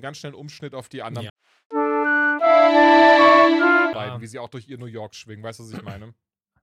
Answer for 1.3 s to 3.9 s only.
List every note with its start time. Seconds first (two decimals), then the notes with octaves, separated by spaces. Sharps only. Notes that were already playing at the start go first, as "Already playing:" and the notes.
1.73 D4 A4
2.05 F#6
2.41 D4 E4 E5 F5
2.74 D5 A5
3.18 C#6
3.60 F4 F6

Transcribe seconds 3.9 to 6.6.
beiden, wie sie auch durch ihr New York schwingen. Weißt du, was ich meine?